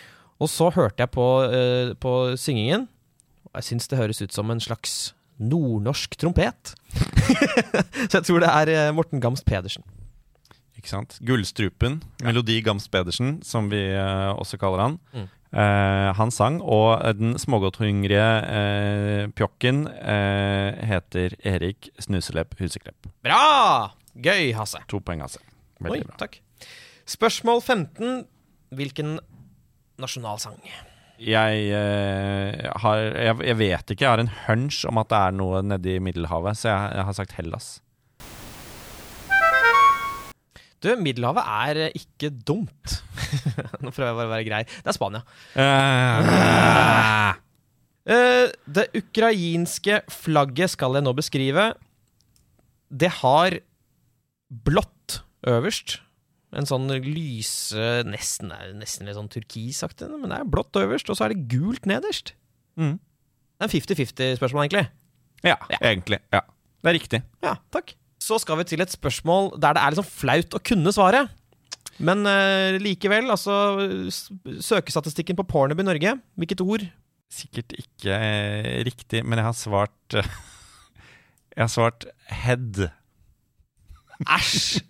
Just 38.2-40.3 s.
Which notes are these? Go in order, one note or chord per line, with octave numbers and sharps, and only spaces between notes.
G5
E5
C5
A#4
C#6